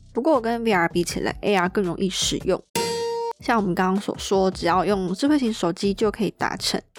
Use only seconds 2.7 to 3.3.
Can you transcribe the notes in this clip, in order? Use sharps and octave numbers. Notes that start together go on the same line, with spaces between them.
A#4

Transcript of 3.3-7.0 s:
像我们刚刚所说，只要用智慧型手机就可以达成。